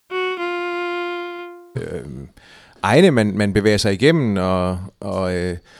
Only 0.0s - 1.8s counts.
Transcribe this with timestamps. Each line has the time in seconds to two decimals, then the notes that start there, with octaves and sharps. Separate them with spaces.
0.11 F#4
0.40 F4